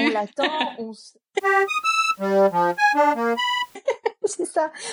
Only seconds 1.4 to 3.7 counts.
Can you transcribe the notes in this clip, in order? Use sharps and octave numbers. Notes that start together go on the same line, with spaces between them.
G4
D#6
E6
G3
F3
G#5
D4
A#3
B5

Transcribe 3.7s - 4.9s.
c'est ça.